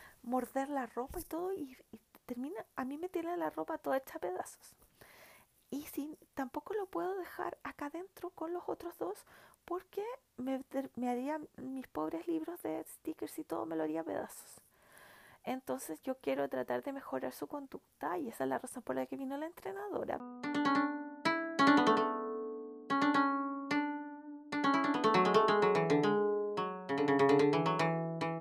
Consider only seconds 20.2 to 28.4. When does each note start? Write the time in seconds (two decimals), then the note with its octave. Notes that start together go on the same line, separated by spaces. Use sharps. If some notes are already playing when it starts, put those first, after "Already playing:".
Already playing: B3
20.43 D4
20.54 D4
20.65 C#4
20.75 D4
21.25 E4
21.59 C#4
21.67 D4
21.77 B3
21.87 A3
21.97 A3
22.90 C#4
23.02 D4
23.14 C#4
23.71 D4
24.52 D4
24.64 C#4
24.74 E4
24.84 D4
24.94 B3
25.04 A3
25.14 F#3
25.25 G#3
25.34 A3
25.48 G#3
25.62 F#3
25.75 E3
25.90 D3
26.03 G#3
26.57 F#3
26.89 C#3
26.98 D3
27.08 C#3
27.19 C#3
27.29 D3
27.39 D3
27.53 E3
27.66 F#3
27.79 E3
28.21 E3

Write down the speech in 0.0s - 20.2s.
morder la ropa y todo y, termina, a mí me tiene la ropa toda hecha pedazos. Y sin, tampoco lo puedo dejar acá adentro con los otros dos porque me, me haría mis pobres libros de stickers y todo me lo haría pedazos. Entonces yo quiero tratar de mejorar su conducta y esa es la razón por la que vino la entrenadora.